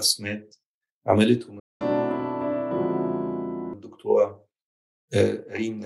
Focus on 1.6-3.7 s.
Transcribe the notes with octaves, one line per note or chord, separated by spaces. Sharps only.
B2 F#3 A3 C4 D4 E4
D4 E4
D4 E4
F#2 D3 F3 G#3 C4 E4 F#4